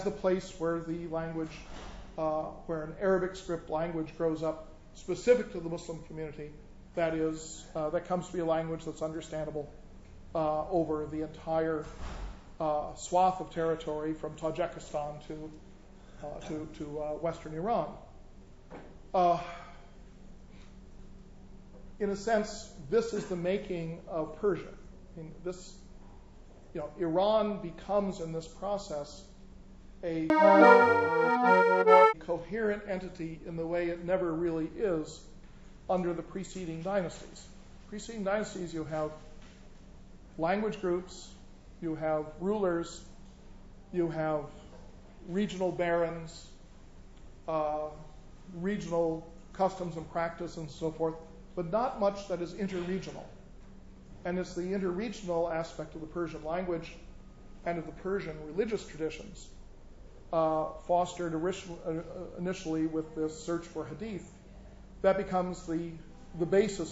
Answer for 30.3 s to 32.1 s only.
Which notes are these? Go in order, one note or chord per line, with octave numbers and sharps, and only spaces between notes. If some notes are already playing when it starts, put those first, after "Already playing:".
Already playing: D#4
G3
B3 A#4
G2
E3
B3
F#3 A#4
F#3
F#3 A4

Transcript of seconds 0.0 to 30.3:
the place where the language, uh, where an Arabic script language grows up specific to the Muslim community that is, uh, that comes to be a language that's understandable uh, over the entire swath of territory from Tajikistan to, western Iran. in a sense, this is the making of Persia. This Iran becomes in this process a